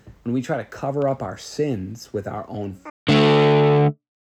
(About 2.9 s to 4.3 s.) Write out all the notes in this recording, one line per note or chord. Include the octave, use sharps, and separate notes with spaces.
D3 A3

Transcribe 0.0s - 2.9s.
When we try to cover up our sins with our own